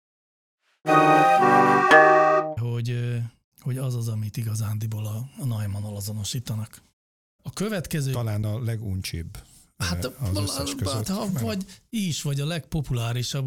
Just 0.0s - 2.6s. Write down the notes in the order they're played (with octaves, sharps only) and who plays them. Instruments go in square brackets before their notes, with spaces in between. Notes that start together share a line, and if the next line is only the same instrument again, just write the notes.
[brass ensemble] D3 D#3 F#4 [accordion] F3 D#5 D#6 [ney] G5
[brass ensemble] B2 D3 G3 [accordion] F#4 G4
[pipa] D#3 [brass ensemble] D#5